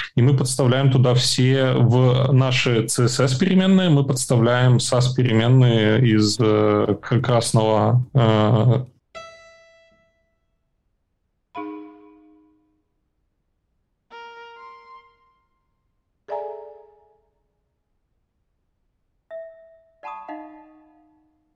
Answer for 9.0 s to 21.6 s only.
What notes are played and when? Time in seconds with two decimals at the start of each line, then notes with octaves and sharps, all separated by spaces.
9.15 E5
11.55 D#4 G#4 F5 B5
14.11 A#4
14.58 C6
16.28 G#4 A4 D5 E5 G#5 A#5
19.31 E5
20.03 D5 F#5 A5 B5 C#6 D#6
20.28 D#4 D#5 F5 F#5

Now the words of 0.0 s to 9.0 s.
и мы подставляем туда все в наши CSS переменные, мы подставляем SAS переменные из э, красного э,